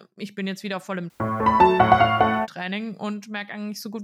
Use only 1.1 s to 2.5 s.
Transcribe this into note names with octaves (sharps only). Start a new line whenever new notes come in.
A2
A3
B5
F#3 A5
A2 F#5
F#5
A2 F5
A3 F#5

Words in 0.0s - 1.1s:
ich bin jetzt wieder voll im